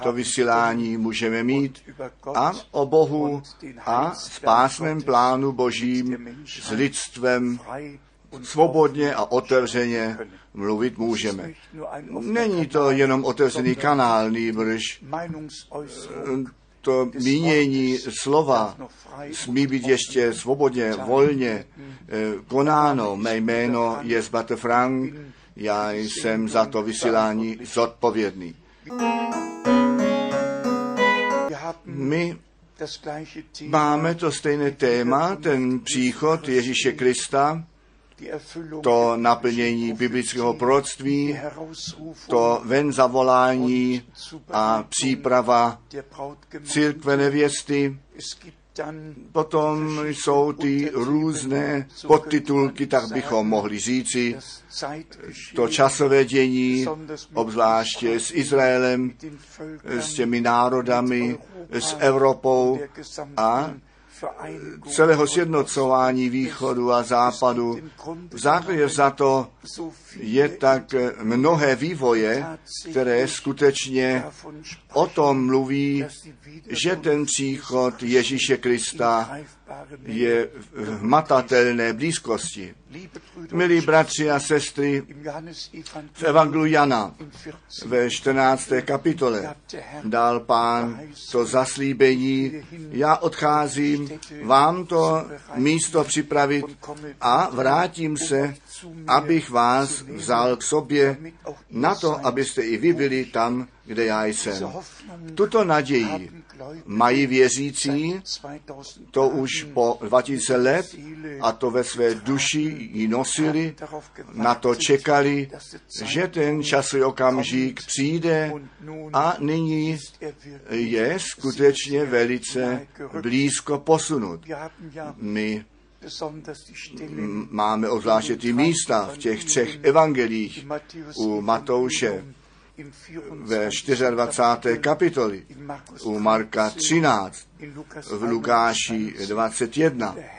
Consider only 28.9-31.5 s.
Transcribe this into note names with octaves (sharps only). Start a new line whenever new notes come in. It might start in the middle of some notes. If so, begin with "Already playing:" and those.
Already playing: B3
A#3 G#4
E4
C#3 B3
G#3 C#4
C#3
B3
G#3 B4
C#4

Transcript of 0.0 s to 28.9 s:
to vysílání můžeme mít a o Bohu a spásném plánu Božím s lidstvem svobodně a otevřeně mluvit můžeme. Není to jenom otevřený kanál, nýbrž to mínění slova smí být ještě svobodně, volně konáno. Mé jméno je Zbate Frank, já jsem za to vysílání zodpovědný.